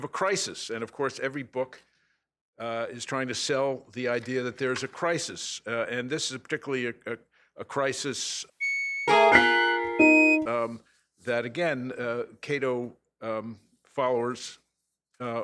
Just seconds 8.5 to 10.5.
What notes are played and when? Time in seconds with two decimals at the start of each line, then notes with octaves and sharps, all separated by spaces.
8.61 C#7
9.08 A3 G#4 A#4
9.32 F4 A#4 F#6 B6 C7
9.99 D#4 D#7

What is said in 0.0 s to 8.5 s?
of a crisis. And of course, every book uh, is trying to sell the idea that there's a crisis. Uh, and this is particularly a, a, a crisis